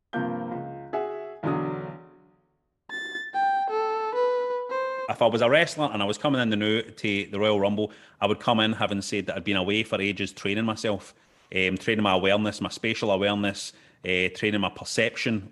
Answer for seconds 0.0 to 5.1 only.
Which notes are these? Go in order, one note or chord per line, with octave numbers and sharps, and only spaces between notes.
G2 C3 F3 A#3 G6
C#2
F#4 G#4 E5 F#5
B1 E2 D3 F#3 D4 D#6
A6
G5
A4
B4
C5